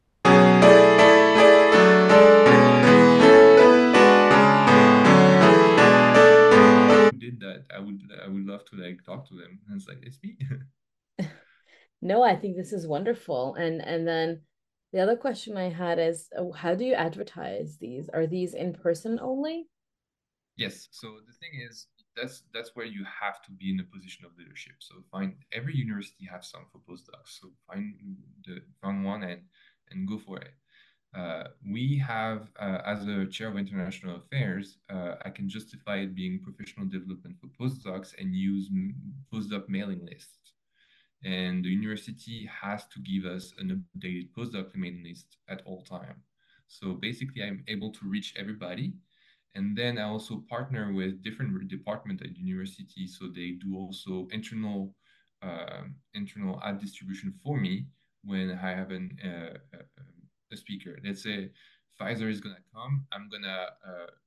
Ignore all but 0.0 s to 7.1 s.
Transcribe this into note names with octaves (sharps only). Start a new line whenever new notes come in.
B2 F#3 C#4 G#4
A3 E4 G#4 D5
A3 E4 A4 D5
A3 E4 G#4 D5
F#3 A3 D4 A4
G#3 D4 A4 D5
B2 G#3 C#4
E3 G#3 B3
A3 C#4 E4 A4
B3 E4 B4
G#3 D4 F#4 B4 D5
C#3 G#3 D4
A2 G#3 B3
D3 F#3 C#4
E3 A3 E4 G#4
B2 G#3 D4 G#4
A3 D4 A4 D5
A2 G#3 B3
G#3 D4 A4 D5